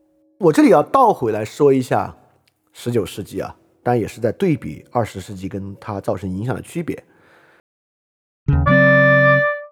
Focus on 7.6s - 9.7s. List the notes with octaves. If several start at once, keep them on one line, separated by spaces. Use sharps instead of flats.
D#2 C#3
C#3 F#3 C4 D5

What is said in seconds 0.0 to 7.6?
我这里要倒回来说一下十九世纪啊，当然也是在对比二十世纪跟它造成影响的区别。